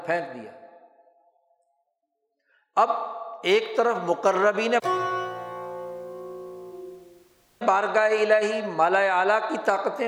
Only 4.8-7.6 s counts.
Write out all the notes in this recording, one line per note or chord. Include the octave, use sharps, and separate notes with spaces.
A#2 F3 F#4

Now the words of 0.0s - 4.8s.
پھینک دیا۔ اب ایک طرف مقربین